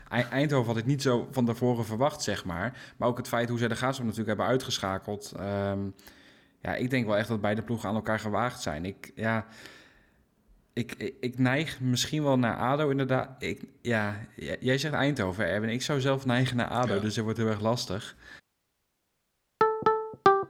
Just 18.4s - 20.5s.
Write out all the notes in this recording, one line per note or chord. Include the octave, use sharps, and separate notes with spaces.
A4
A4
G4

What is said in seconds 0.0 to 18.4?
Eindhoven had ik niet zo van tevoren verwacht, zeg maar. Maar ook het feit hoe zij de Graafschap natuurlijk hebben uitgeschakeld. ehm, ja, ik denk wel echt dat beide ploegen aan elkaar gewaagd zijn. Ik, ja, ik, ik, ik neig misschien wel naar ADO inderdaad. Ik, ja, jij zegt Eindhoven, Erwin. Ik zou zelf neigen naar ADO, Ja. dus dat wordt heel erg lastig.